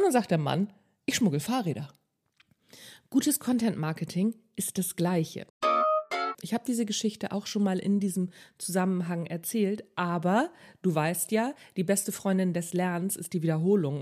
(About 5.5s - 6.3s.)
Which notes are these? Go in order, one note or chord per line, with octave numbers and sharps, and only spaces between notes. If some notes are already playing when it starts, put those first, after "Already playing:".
A#3 C#4 F4 A4 D#5
C#4 F#4 A4 F5